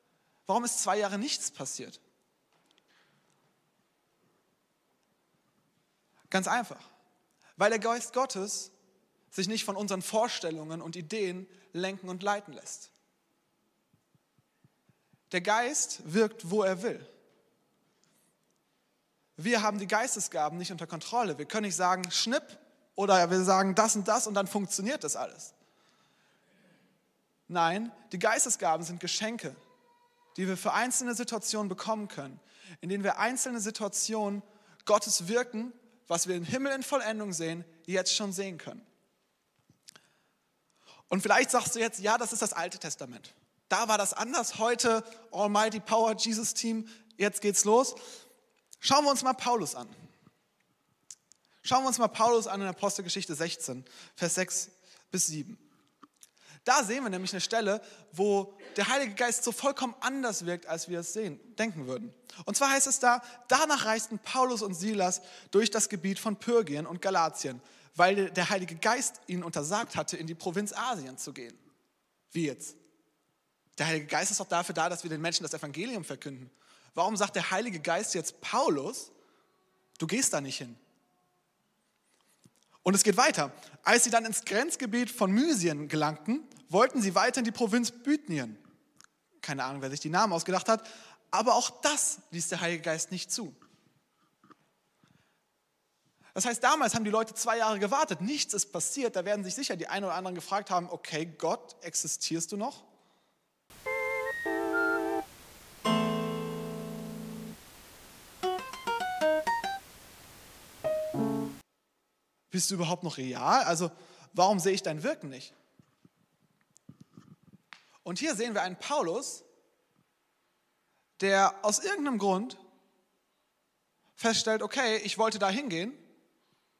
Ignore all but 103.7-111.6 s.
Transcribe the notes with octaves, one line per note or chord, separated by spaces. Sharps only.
A4 C5 C7
A#6
E4 G4 A4
F6
G5
E2 A3 C6
F#4
C5
C6
A#4
F#5
D#4
A#5
G5
D#5
C#3 A3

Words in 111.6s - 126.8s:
Bist du überhaupt noch real? Also warum sehe ich dein Wirken nicht? Und hier sehen wir einen Paulus, der aus irgendeinem Grund feststellt, okay, ich wollte da hingehen,